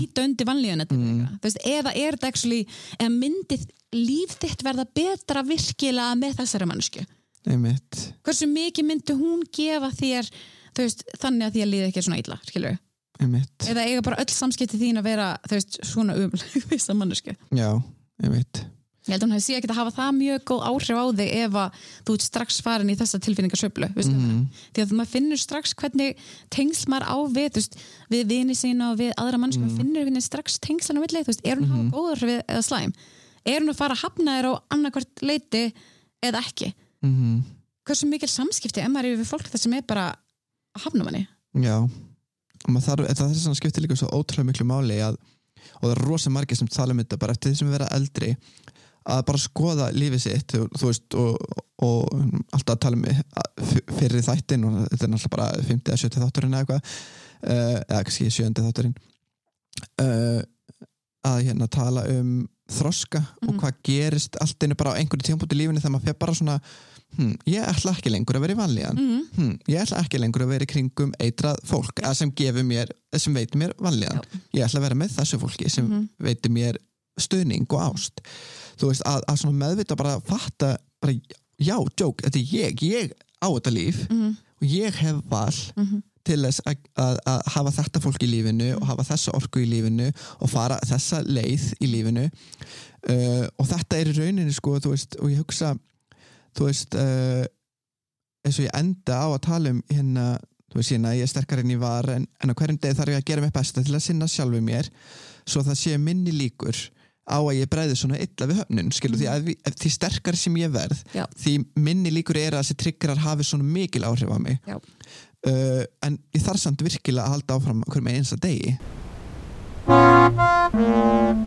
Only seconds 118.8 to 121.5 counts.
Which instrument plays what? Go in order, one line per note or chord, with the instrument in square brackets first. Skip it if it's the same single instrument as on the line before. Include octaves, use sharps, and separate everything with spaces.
[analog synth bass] A#2 [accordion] B3 C#4 F4
[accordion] F4
[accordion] A#2 [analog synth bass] A3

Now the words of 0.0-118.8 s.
ídöndi vanlegan mm. veist, eða er þetta actually eða myndið líf þitt verða betra virkilega með þessari mannsku hversu mikið myndi hún gefa þér veist, þannig að því að líða ekki svona illa skilur eða eiga bara öll samskipti þín að vera veist, svona umlega vissa mannesku já, einmitt. Ég held að hún hefði síðan ekki að hafa það mjög góð áhrif á þig ef að þú ert strax farin í þessa tilfinningarsöflu mm Mhm. því að maður finnur strax hvernig tengsl maður á við veist, við vini sína og við aðra mannsku Mhm. maður finnur hvernig strax tengslan á milli þú veist, er hún mm -hmm. góður við eða slæm er hún að fara að hafna þér á annarkvart leiti eða ekki? Mm hversu mikil samskipti er maður yfir fólk það sem er bara að hafna manni? Já, og þarf, það er svona skiptir líka svo ótrúlega miklu máli að, og það er rosa margir sem tala um þetta bara eftir því sem við vera eldri að bara skoða lífið sitt þú, veist, og, og alltaf að tala um að- fyrir þættin og þetta er náttúrulega bara 50 eða 70 þátturinn eða eitthvað uh, eða kannski 7 þátturinn uh, að hérna tala um þroska og hvað gerist allt einu bara á einhverju tímpúti í lífinu þegar maður fer bara svona hm, ég ætla ekki lengur að vera í vanlíðan. Mm. hm, ég ætla ekki lengur að vera í kringum eitrað fólk eða sem mér, sem veitir mér vanlíðan. Ég ætla að vera með þessu fólki sem veitir mér stuðning og ást. Þú veist, að, að svona meðvita bara fatta, bara, já, joke þetta er ég, ég á þetta líf og ég hef val til þess að, að, að hafa þetta fólk í lífinu og hafa þessa orku í lífinu og fara þessa leið í lífinu uh, og þetta er í rauninni sko, veist, og ég hugsa þú veist uh, eins og ég enda á að tala um hérna, þú veist, hérna, ég er sterkar en ég var en, en á hverjum degi þarf ég að gera mig besta til að sinna sjálfu mér svo það sé minni líkur á að ég bregði svona illa við höfnun skilur því að ef, því sterkar sem ég verð Já. því minni líkur er að þessi triggerar hafi svona mikil áhrif á mig Já. Uh, en ég þarf samt virkilega að halda áfram hverjum einsta degi.